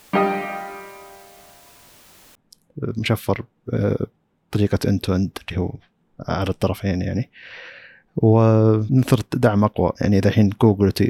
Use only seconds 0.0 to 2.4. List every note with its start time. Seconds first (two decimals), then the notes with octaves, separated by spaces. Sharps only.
0.13 G3 F4 G4 D#5